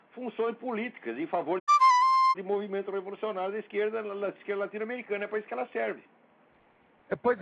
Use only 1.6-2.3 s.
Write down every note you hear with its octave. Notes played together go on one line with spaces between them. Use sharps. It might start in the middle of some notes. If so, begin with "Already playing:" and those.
D6
C6
B5
C6